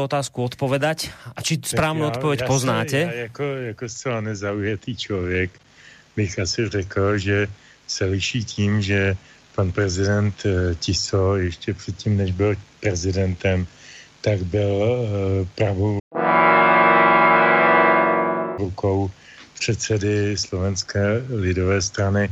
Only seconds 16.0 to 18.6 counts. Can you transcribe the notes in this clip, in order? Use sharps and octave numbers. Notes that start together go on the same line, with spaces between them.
F#2 A#2 E3